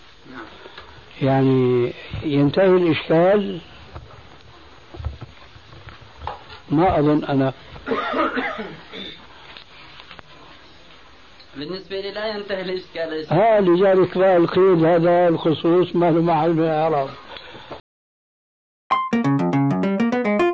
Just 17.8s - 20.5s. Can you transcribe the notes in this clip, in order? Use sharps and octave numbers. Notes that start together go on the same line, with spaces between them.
C6
A#3
C#3
F2
C#3
F#2
G3
A#3
B3
G#3
F4